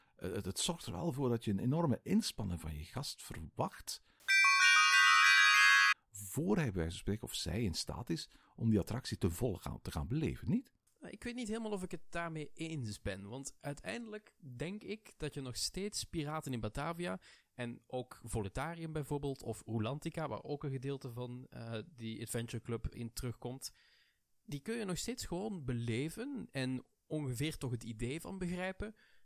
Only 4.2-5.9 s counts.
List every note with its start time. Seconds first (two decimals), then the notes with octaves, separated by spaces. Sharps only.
4.28 G6 B6 D7
4.44 C#6
4.60 F#6 A#6 D7 F7
4.76 D#6
4.91 G6 B6 D#7
5.07 E6
5.23 G#6 B6 D#7
5.38 G#6
5.54 C7 E7 G7
5.70 C#6